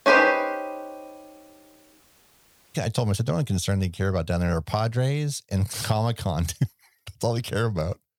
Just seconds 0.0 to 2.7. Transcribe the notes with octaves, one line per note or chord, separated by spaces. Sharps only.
C#4 D#4 G4 B4 C5